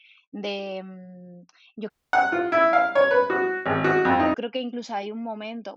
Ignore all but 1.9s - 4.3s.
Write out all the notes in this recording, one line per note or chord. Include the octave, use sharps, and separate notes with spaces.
F#5
F4
E4
F5
C#5
B4
F#4
G#1
F#4
F2
D#4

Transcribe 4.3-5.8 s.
creo que incluso hay un momento,